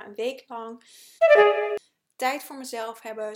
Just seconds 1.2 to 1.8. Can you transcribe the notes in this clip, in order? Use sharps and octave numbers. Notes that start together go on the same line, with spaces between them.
E5
D5
G#4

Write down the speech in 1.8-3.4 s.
tijd voor mezelf hebben,